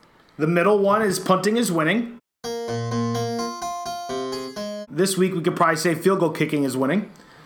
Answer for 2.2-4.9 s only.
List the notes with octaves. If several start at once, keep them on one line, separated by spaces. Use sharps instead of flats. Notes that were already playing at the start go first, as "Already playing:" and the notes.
A#3
A#2
A#2
A#3
F4
F4
F4
C3
G#4
G#3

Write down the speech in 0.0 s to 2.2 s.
The middle one is punting is winning.